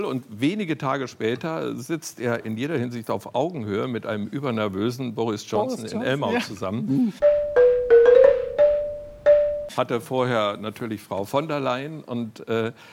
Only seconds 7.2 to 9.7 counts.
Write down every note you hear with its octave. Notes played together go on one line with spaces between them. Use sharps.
D5
B4
A#4
B4
C5
C#5
D5
D5